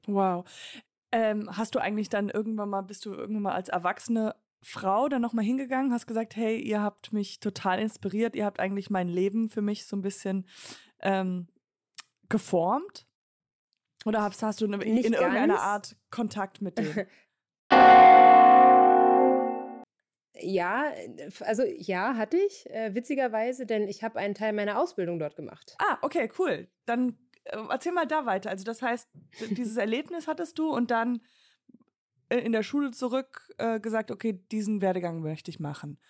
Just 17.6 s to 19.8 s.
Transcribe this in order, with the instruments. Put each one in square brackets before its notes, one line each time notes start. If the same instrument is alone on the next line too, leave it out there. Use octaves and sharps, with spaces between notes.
[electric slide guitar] A#3 C4 D4 F#4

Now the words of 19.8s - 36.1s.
Ja, also ja, hatte ich, äh, witzigerweise, denn ich habe einen Teil meiner Ausbildung dort gemacht. Ah, okay, cool. Dann äh, erzähl mal da weiter. Also das heißt, dieses Erlebnis hattest du und dann in der Schule zurück äh, gesagt, okay, diesen Werdegang möchte ich machen.